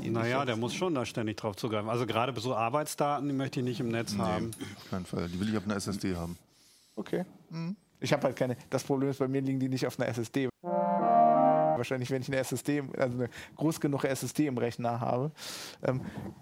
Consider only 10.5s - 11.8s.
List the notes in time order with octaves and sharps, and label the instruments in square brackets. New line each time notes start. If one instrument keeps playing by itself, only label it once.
[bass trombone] F3 [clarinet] G3
[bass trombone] D#3 [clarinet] A#3
[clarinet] C4